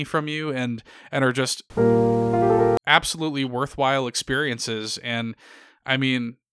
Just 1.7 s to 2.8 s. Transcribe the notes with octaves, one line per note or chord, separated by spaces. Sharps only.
A#2 G3 A#3 A#4
F4
G4
A4
A#4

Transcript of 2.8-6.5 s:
absolutely worthwhile experiences and i mean